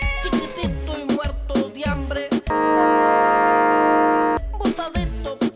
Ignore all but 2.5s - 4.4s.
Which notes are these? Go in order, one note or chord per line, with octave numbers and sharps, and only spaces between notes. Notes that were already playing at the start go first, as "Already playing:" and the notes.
Already playing: G#2 D#3 A#3
F4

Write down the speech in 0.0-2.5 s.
Chiquitito y muerto de hambre,